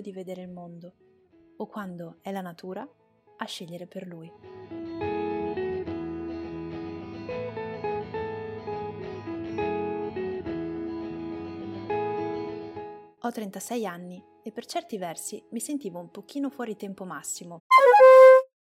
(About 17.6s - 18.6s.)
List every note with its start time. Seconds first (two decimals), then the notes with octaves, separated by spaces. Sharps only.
17.72 C6
17.79 C#5
17.86 B4
17.93 G#5
18.00 C5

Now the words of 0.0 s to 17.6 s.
di vedere il mondo o quando è la natura a scegliere per lui. Ho 36 anni e per certi versi mi sentivo un pochino fuori tempo massimo